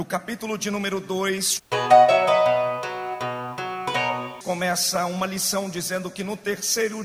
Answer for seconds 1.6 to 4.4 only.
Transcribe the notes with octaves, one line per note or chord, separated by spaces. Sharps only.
B2 G#4 B4
D#5 F#5
F#3 C#5 E5
B4 D#5
B2
F#3
B2
F#3
B4
B2 A#4 C#5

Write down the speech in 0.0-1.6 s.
o capítulo de número 2